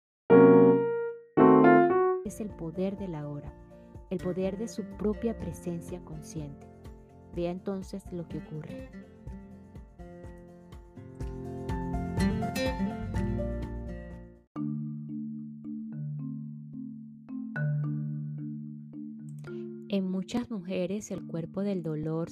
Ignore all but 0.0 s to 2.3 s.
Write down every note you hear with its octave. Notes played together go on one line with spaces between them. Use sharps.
C3 F#3 A#3 C#4 A#4
D#3 A3 C4 F#4
F4
F#4